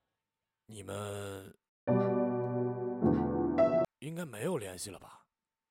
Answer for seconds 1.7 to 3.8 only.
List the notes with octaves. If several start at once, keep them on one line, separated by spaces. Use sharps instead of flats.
B2 G3 D5
E2 D3 F3 A3
E5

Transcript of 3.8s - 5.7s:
应该没有联系了吧？